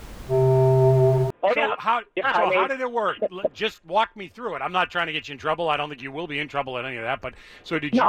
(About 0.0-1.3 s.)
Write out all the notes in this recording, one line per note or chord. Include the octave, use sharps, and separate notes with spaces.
C3